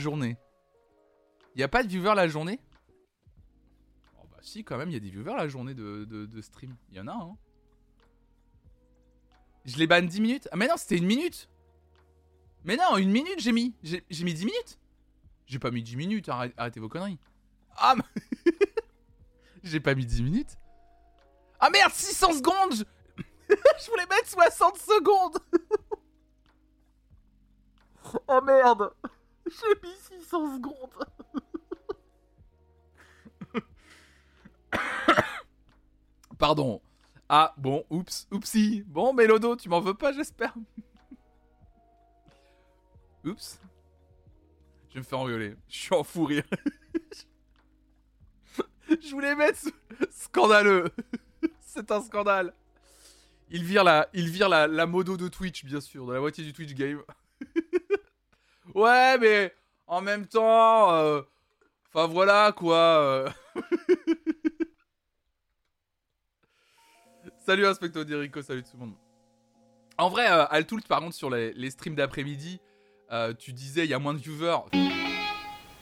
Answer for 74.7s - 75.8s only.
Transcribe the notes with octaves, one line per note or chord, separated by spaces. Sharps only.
F#2 C#4
E4
G#4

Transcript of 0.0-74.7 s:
journée. Il n'y a pas de viewer la journée? Oh bah si, quand même, il y a des viewers la journée de, de, stream. Il y en a, hein. Je les banne 10 minutes Ah mais non, c'était une minute Mais non, une minute j'ai mis. J'ai mis 10 minutes J'ai pas mis 10 minutes, arrêtez, vos conneries. Ah J'ai pas mis 10 minutes Ah merde, 600 secondes Je voulais mettre 60 secondes Oh merde J'ai mis 600 secondes Pardon. Ah, bon, oups, oupsie. Bon, Mélodo, tu m'en veux pas, j'espère. oups. Je me fais engueuler. Je suis en fou rire. Je voulais mettre scandaleux. C'est un scandale. Il vire la, il vire la, la modo de Twitch, bien sûr, dans la moitié du Twitch game. Ouais, mais en même temps, euh, enfin voilà quoi. Euh. salut Inspector Dirico, salut tout le monde. En vrai, euh, par contre, sur les, streams d'après-midi, euh, tu disais il y a moins de viewers.